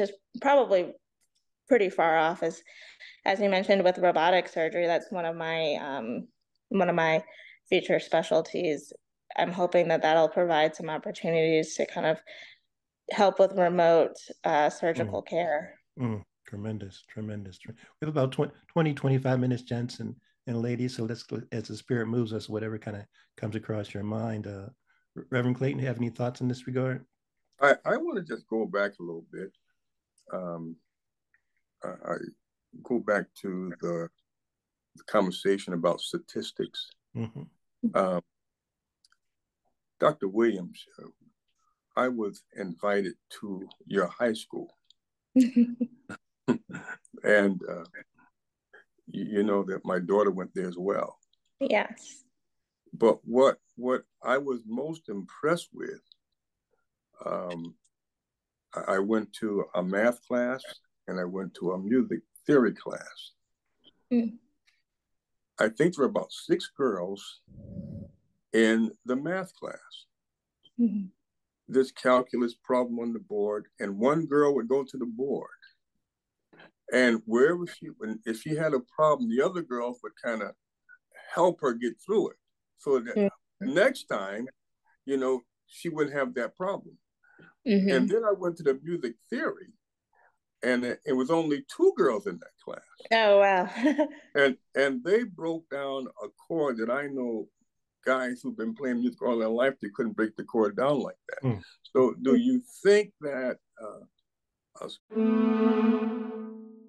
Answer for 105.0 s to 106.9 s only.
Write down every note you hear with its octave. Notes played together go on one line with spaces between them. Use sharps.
A3 B3